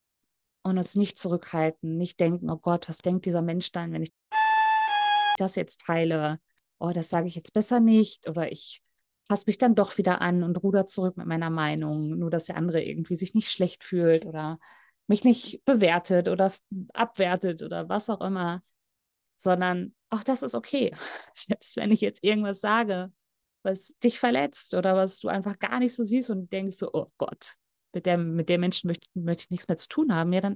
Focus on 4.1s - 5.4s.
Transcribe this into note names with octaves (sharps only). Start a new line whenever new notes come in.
A5
G#5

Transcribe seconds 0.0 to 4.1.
und uns nicht zurückhalten, nicht denken, oh Gott, was denkt dieser Mensch dann, wenn ich